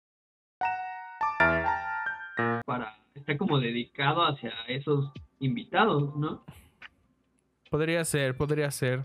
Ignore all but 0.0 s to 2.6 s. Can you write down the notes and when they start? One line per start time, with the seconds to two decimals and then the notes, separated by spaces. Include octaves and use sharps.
0.61 F#5 A#5 E7
1.21 A5 D6
1.40 E2 E5 A#5 F6 A6 D7
1.64 G5 A5 A#5
2.06 G6
2.37 A#2 A#6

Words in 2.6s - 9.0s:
Para está como dedicado hacia esos invitados, ¿no? Podría ser, podría ser.